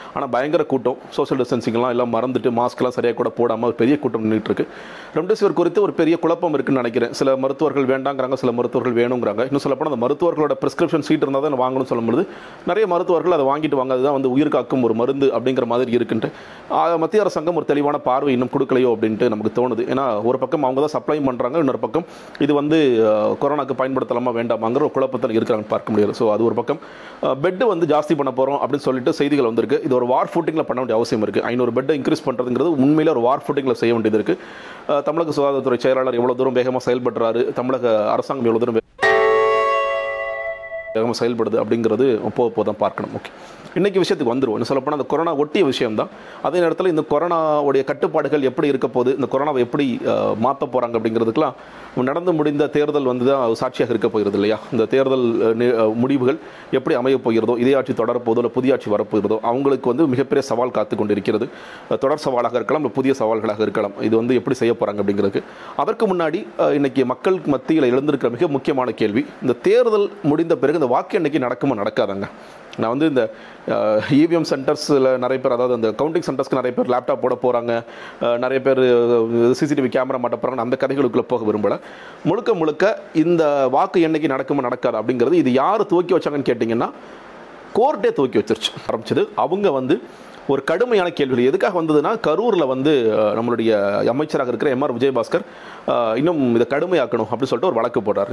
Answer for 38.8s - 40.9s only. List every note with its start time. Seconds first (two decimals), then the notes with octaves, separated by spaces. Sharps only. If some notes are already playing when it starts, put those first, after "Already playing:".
39.03 G4 A4 C#5 E5 A#6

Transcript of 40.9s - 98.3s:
வேகமாக செயல்படுது அப்படிங்கிறது போக போக தான் பார்க்கணும். ஓகே இன்னைக்கு விஷயத்துக்கு வந்துருவோம். இன்னும் சொல்லப்போனால் அந்த கொரோனா ஒட்டிய விஷயம் தான் அதே நேரத்தில் இந்த கொரோனாவுடைய கட்டுப்பாடுகள் எப்படி இருக்க போகுது இந்த கொரோனாவை எப்படி மாற்ற போகிறாங்க அப்படிங்கிறதுக்கெல்லாம் நடந்து முடிந்த தேர்தல் வந்து தான் சாட்சியாக இருக்க போகிறது இல்லையா? இந்த தேர்தல் முடிவுகள் எப்படி அமையப் போகிறதோ இதே ஆட்சி தொடரப்போதோ இல்லை புதிய ஆட்சி வரப்போகிறதோ அவங்களுக்கு வந்து மிகப்பெரிய சவால் காத்து கொண்டிருக்கிறது. தொடர் சவாலாக இருக்கலாம் இல்லை புதிய சவால்களாக இருக்கலாம். இது வந்து எப்படி செய்ய போகிறாங்க அப்படிங்கிறதுக்கு. அதற்கு முன்னாடி இன்றைக்கி இன்னைக்கு மத்தியில் எழுந்திருக்கிற மிக முக்கியமான கேள்வி இந்த தேர்தல் முடிந்த பிறகு இந்த வாக்கு எண்ணிக்கை நடக்குமா நடக்காதாங்க? நான் வந்து இந்த இவிஎம் சென்டர்ஸில் நிறைய பேர் அதாவது அந்த கவுண்டிங் சென்டர்ஸ்க்கு நிறைய பேர் லேப்டாப் போட போகிறாங்க நிறைய பேர் சிசிடிவி கேமரா மாட்ட போகிறாங்க அந்த கதைகளுக்குள்ளே போக விரும்பலை. முழுக்க முழுக்க இந்த வாக்கு எண்ணிக்கை நடக்குமா நடக்காது அப்படிங்கிறது இது யார் துவக்கி வச்சாங்கன்னு கேட்டிங்கன்னா கோர்ட்டே துவக்கி வச்சிருச்சு. ஆரம்பிச்சது. அவங்க வந்து ஒரு கடுமையான கேள்விகள். எதுக்காக வந்ததுன்னா கரூரில் வந்து நம்மளுடைய அமைச்சராக இருக்கிற எம்ஆர் விஜயபாஸ்கர் இன்னும் இதை கடுமையாக்கணும் அப்படின்னு சொல்லிட்டு ஒரு வழக்கு போட்டார்.